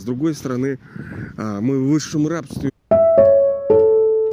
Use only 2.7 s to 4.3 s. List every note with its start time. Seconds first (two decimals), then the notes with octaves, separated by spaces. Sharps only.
2.91 E5
3.18 C#5
3.70 A4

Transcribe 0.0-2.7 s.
другой стороны а, мы в высшем рабстве